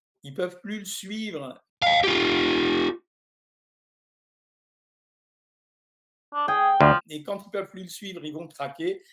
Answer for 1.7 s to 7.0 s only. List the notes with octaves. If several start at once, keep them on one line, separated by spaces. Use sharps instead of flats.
D#5 F5
F4 G4
D4
G#4 G5
D2 F3